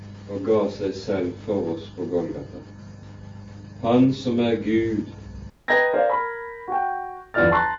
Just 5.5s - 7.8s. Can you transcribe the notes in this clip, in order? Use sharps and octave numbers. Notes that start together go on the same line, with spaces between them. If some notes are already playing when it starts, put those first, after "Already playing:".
B4 D#5 G5 A#5 G#6 A#6
A#4 C5 D5 F5
A#4 B5
F#4 G5
G1 E2 F3 D5 F6 A6
A5 A#5 C6 F#6 A6